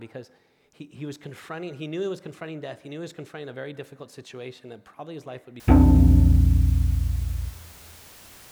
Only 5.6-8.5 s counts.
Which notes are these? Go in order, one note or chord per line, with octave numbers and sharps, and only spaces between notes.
A#1 E2 C4 D4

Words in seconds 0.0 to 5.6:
Because he, he was confronting, he knew he was confronting death. He knew he was confronting a very difficult situation that probably his life would be